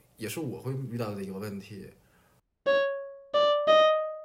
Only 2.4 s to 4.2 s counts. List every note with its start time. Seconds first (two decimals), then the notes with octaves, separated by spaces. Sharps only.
2.67 C#5
3.34 D5
3.68 D#5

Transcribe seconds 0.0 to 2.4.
也是我会遇到的一个问题？